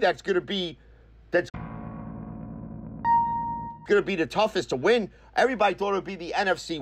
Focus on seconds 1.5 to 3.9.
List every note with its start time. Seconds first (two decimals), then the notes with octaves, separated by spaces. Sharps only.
1.54 D#1 A1
3.05 A#5